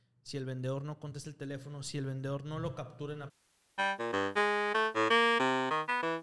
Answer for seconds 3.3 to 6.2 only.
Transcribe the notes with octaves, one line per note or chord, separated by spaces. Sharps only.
G3
A#2
G2
G#3
A3
A2
A#3
C3
D#3
B3
E3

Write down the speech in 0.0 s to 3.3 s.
si el vendedor no contesta el teléfono, si el vendedor no lo captura en la